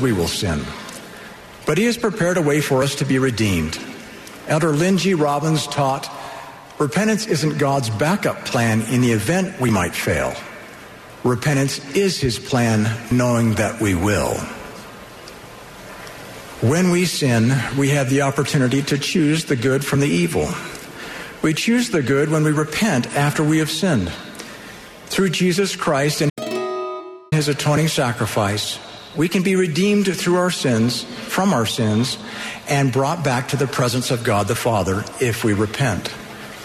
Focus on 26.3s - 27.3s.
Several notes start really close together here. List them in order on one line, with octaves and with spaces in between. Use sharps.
D#5 E5 E4 F#4 G#4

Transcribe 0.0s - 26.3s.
we will sin, but He has prepared a way for us to be redeemed. Elder G. Robbins taught repentance isn't God's backup plan in the event we might fail. Repentance is his plan, knowing that we will. When we sin, we have the opportunity to choose the good from the evil. We choose the good when we repent after we have sinned. Through Jesus Christ and